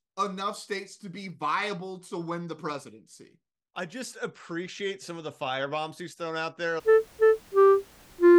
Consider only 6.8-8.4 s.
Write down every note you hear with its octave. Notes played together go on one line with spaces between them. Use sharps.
A4
A4
G4
F4